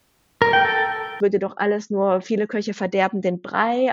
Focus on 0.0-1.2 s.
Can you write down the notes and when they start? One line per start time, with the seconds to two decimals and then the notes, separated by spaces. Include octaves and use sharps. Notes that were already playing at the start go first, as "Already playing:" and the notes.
0.42 A#4
0.53 G5
0.65 A4